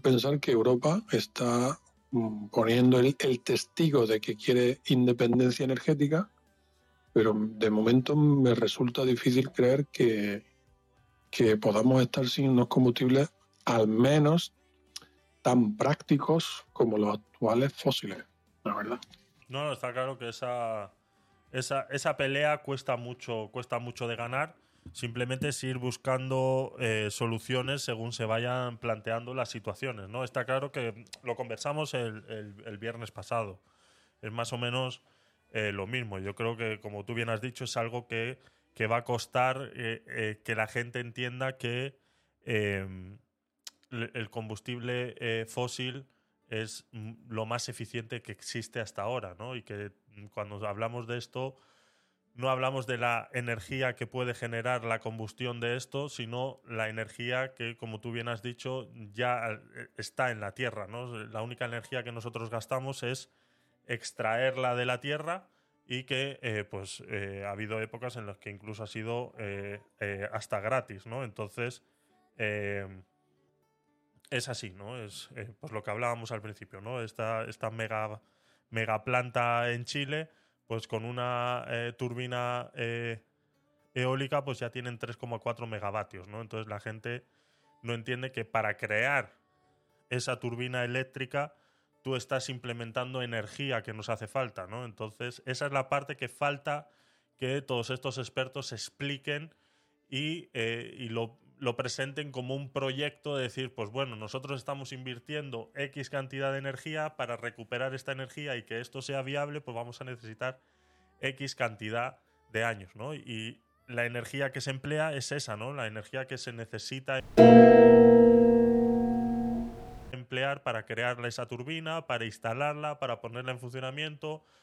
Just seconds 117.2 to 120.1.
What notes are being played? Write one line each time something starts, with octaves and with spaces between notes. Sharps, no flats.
B2 A#3 E4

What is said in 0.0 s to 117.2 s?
pensar que Europa está mm, poniendo el, el, testigo de que quiere independencia energética, pero de momento me resulta difícil creer que, que podamos estar sin unos combustibles al menos tan prácticos como los actuales fósiles, la verdad. No, no, está claro que esa, esa, esa pelea cuesta mucho, cuesta mucho de ganar. Simplemente es ir buscando eh, soluciones según se vayan planteando las situaciones. ¿no? Está claro que lo conversamos el, el, viernes pasado. Es más o menos eh, lo mismo. Yo creo que, como tú bien has dicho, es algo que, que va a costar eh, que la gente entienda que em, el combustible fósil es lo más eficiente que existe hasta ahora, ¿no? Y que cuando hablamos de esto, no hablamos de la energía que puede generar la combustión de esto, sino la energía que, como tú bien has dicho, ya eh, está en la Tierra, ¿no? La única energía que nosotros gastamos es extraerla de la Tierra y que eh, pues eh, ha habido épocas en las que incluso ha sido eh, hasta gratis, ¿no? Entonces es así, ¿no? Es pues lo que hablábamos al principio, ¿no? Esta, esta mega, mega planta en Chile, pues con una turbina eólica, pues ya tienen 3,4 megavatios, ¿no? Entonces la gente no entiende que para crear esa turbina eléctrica tú estás implementando energía que nos hace falta, ¿no? Entonces, esa es la parte que falta que todos estos expertos expliquen y, eh, y lo, lo, presenten como un proyecto de decir, pues bueno, nosotros estamos invirtiendo X cantidad de energía para recuperar esta energía y que esto sea viable, pues vamos a necesitar X cantidad de años, ¿no? Y la energía que se emplea es esa, ¿no? La energía que se necesita